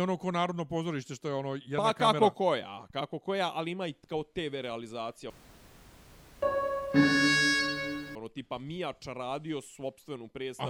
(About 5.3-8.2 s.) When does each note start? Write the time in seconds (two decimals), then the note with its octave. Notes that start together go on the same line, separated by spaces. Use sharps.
6.42 C#5
6.94 D3 C#5 A6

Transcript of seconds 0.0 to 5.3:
ono ko narodno pozorište što je ono jedna Pa kamera. kako koja, kako koja, ali ima i kao TV realizacija,